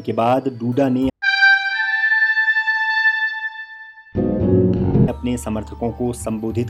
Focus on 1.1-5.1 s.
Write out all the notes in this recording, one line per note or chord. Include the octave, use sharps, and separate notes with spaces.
G5
A5
B1 G#2 B2 F3
G2 A#2 F#3 C#4
F#1 F#2
C3 E3 G#3 A#3